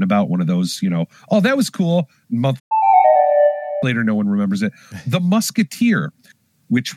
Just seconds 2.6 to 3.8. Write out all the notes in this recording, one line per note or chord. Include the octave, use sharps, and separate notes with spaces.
A5
G5
F#5
D#5
D5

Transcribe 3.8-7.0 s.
later, no one remembers it. The Musketeer, which